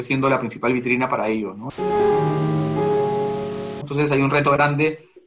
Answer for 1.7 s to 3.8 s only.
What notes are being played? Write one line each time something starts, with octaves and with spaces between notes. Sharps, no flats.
F#3 G#4
G#4
A2
G4
D#3
D#3
A2
A2
F#3 G#4
C#3